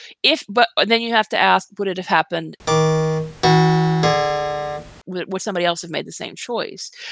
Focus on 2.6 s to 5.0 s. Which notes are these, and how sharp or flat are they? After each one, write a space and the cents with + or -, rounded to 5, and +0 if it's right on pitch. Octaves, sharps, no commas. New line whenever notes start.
D#3 +25 D6 +0
E3 -35 F#4 +0
D3 +20 G#4 +0